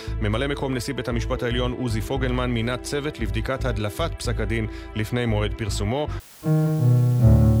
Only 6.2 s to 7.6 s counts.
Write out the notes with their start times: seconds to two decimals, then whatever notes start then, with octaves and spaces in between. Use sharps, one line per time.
6.44 D#3
6.79 B2
7.19 D2 A2